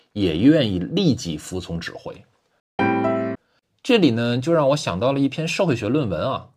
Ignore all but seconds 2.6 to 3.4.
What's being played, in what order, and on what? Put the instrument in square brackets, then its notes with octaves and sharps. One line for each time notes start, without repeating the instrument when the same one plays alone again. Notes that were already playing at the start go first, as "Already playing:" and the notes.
[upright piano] A2 G3 C4 G5
E5